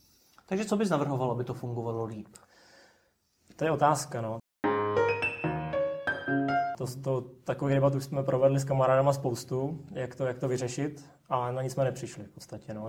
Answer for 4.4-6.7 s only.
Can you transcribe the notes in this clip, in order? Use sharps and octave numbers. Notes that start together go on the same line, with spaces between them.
G#2
A#4
D#7
E7
D#2
C#5
G6
C#3
F5